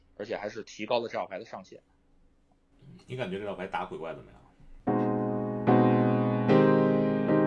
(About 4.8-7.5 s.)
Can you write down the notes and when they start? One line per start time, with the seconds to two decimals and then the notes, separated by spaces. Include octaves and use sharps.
4.87 B2 G#3 C4 D#4 F#4
5.67 B2 G#3 C4 D#4 F#4
6.48 D#3 G#3 C4 D#4 G4
7.28 D#3 G#3 C4 D#4 G4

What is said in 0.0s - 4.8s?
而且还是提高了这套牌的上限。你感觉这套牌打鬼怪怎么样？